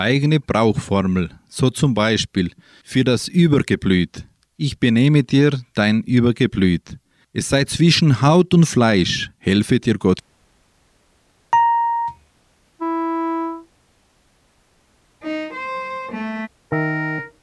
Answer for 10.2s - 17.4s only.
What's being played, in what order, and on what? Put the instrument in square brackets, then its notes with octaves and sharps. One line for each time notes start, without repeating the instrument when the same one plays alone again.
[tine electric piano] A#5
[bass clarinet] E4
[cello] D#4
C5
A3
[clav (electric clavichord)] D#3 E5 [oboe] A#4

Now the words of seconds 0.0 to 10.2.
eigene Brauchformel, so zum Beispiel für das Übergeblüt. Ich benehme dir dein Übergeblüt. Es sei zwischen Haut und Fleisch, helfe dir Gott